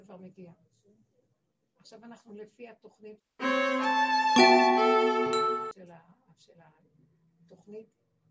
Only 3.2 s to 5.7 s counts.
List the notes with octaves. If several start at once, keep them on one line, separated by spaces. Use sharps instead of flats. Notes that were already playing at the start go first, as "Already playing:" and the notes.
C4 C#5
A5
B3 F#4 E5 G5 C#6
A4
E6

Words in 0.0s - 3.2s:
כבר מגיע. עכשיו אנחנו לפי התוכנית